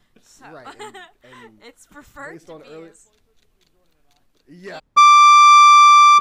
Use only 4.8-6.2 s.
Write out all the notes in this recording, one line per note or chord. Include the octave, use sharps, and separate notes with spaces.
D6